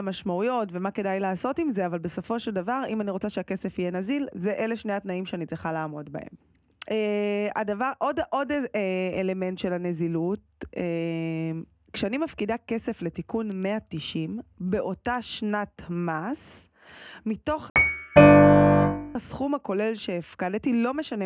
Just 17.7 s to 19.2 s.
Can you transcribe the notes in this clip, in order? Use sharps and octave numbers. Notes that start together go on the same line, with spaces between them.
C#7
G1 D4 D#7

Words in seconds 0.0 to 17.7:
המשמעויות ומה כדאי לעשות עם זה, אבל בסופו של דבר, אם אני רוצה שהכסף יהיה נזיל, זה אלה שני התנאים שאני צריכה לעמוד בהם. Uh, הדבר, עוד, עוד uh, אלמנט של הנזילות, uh, כשאני מפקידה כסף לתיקון 190, באותה שנת מס, מתוך